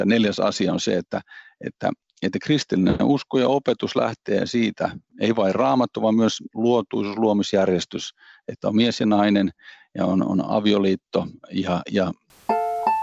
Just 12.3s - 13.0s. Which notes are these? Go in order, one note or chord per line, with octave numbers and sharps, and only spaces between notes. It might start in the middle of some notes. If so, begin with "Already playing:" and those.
A4 F5 A5
A5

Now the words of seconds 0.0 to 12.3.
Ja neljäs asia on se, että, että että kristillinen usko ja opetus lähtee siitä, ei vain raamattu, vaan myös luotuisuus, luomisjärjestys, että on mies ja nainen ja on, on avioliitto ja, ja,